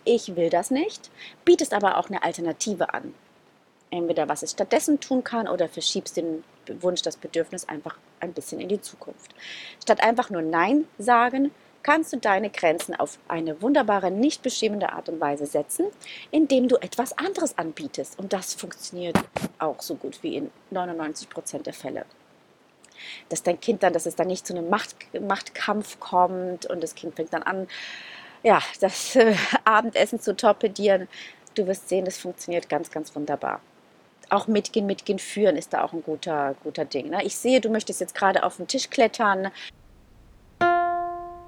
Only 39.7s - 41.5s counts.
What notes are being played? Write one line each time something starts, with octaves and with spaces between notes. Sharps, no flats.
F4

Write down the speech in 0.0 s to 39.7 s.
Ich will das nicht, bietest aber auch eine Alternative an. Entweder was es stattdessen tun kann oder verschiebst den Wunsch, das Bedürfnis einfach ein bisschen in die Zukunft. Statt einfach nur Nein sagen, kannst du deine Grenzen auf eine wunderbare, nicht beschämende Art und Weise setzen, indem du etwas anderes anbietest. Und das funktioniert auch so gut wie in 99 Prozent der Fälle. Dass dein Kind dann, dass es dann nicht zu einem Macht, Machtkampf kommt und das Kind fängt dann an, ja, das äh, Abendessen zu torpedieren. Du wirst sehen, das funktioniert ganz, ganz wunderbar auch mitgehen, mitgehen, führen ist da auch ein guter, guter Ding. Ne? Ich sehe, du möchtest jetzt gerade auf den Tisch klettern,